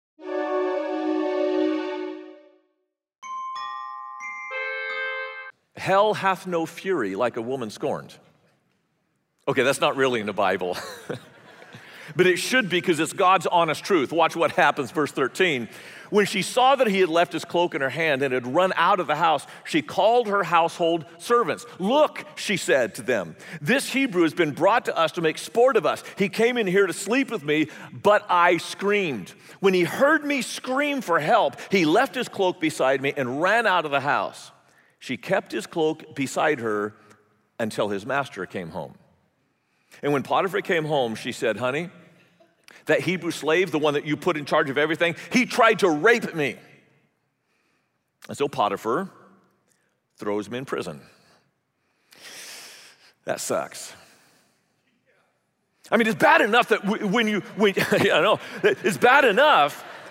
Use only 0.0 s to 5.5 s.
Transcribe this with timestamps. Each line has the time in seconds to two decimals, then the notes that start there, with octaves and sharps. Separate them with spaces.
0.17 D#4 F#4 C#5 D5 A5
3.23 C6 C#7
3.55 G#5 D6 A#6
4.20 C7 D7
4.51 A4 C5
4.90 D#6 G6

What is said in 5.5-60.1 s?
Hell hath no fury like a woman scorned. Okay, that's not really in the Bible. but it should be because it's God's honest truth. Watch what happens, verse 13. When she saw that he had left his cloak in her hand and had run out of the house, she called her household servants. Look, she said to them, this Hebrew has been brought to us to make sport of us. He came in here to sleep with me, but I screamed. When he heard me scream for help, he left his cloak beside me and ran out of the house. She kept his cloak beside her until his master came home. And when Potiphar came home, she said, Honey, that Hebrew slave, the one that you put in charge of everything, he tried to rape me. And so Potiphar throws him in prison. That sucks. I mean, it's bad enough that when you, when, I know, it's bad enough